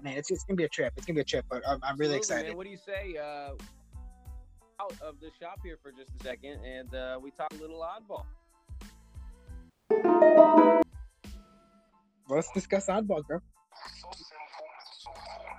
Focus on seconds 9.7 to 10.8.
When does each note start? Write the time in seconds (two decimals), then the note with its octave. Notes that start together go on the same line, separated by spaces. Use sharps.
9.90 A4
10.04 D#4 F4
10.22 D#5
10.37 D#4 E5 B5
10.57 D#4 E4 B4